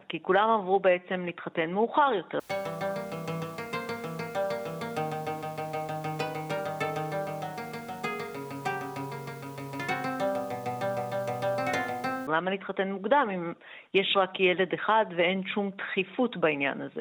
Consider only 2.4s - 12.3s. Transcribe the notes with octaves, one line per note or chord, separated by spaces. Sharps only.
G3 C#5
E3
G3
A#3
E3
E3
E3
A#3
A#3 C5
A#3
E3
A#3
G3
A#3
E3
A#3
D#3
D#3
D#3
D#3
D#3
D#3
D#3
D#3
D#3 B4
D#3
G3 A#4
D#3
D#3 A4
D#3
G3
D#3
F#3
A#3
A#3
F#3
A#3 G#4
A#3
C#3
C#3
F#3 G4
C#3
C#3
A#3
A#3
C#3
C#3
C#3
F4
C4 F#4
C4
G3
B2
B2
B2
G3
B2
G3
B2
G3
C4
F#4
B2 F4
B2
C4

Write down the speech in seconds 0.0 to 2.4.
כי כולם עברו בעצם להתחתן מאוחר יותר.